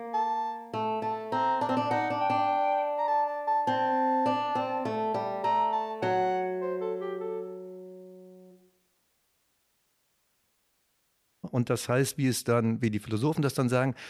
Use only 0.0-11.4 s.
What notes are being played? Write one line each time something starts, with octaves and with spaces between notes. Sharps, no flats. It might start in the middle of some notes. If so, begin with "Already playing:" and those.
Already playing: A#3
A5
A3
A3 A5
C4 A#5
D4 A5
C4
D4
D#4 F#5
D4
G5
D4
A#5
A5
A5
A5
C4 A5
D4
C4
A3
G3
A3 A#5
A5
F#3 F#5
C5
A4
G4
A4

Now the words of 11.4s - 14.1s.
Und das heißt, wie es dann, wie die Philosophen das dann sagen,